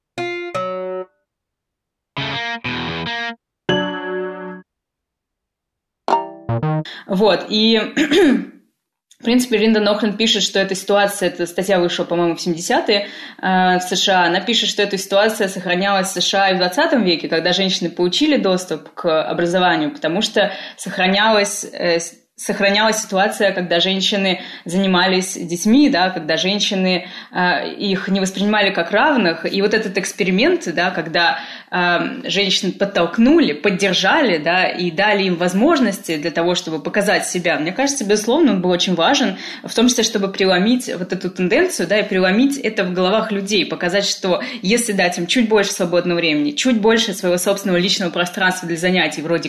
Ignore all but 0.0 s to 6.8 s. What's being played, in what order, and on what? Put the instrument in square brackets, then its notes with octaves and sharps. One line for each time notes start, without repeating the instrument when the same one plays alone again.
[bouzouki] F4
F#3
[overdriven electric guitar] C#3 A3
A#3
E2 B2
E2
A#3
[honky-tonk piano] F#3 D4 G#6 F#7
[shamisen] E3 G3 A#5
[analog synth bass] A#2
D#3